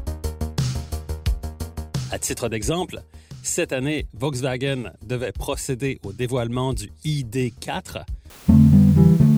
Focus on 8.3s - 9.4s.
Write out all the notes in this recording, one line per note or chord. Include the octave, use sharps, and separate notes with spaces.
F2 D3 A3 C4
G3 B3
E3 G3
D3 F3 A3